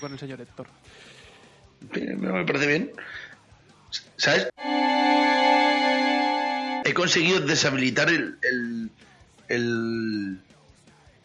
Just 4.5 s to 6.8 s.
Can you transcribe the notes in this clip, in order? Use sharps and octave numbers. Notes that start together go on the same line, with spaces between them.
C4 D4 F#5 G#5 A5 C7